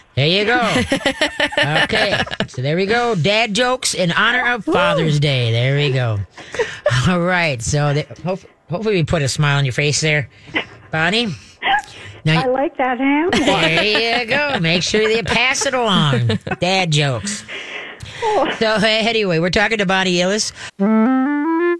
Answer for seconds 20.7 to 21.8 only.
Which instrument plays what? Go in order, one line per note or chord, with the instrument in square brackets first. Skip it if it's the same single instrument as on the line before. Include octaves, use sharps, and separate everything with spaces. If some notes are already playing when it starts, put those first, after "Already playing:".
[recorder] G3
A3
C4
D4
E4
F4